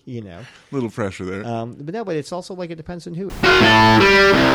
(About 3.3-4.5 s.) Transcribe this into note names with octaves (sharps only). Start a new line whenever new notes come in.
F#4 F5
A2 A4
G3
C2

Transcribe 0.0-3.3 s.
You know. little pressure there Um, but no, but it's also like it depends on who.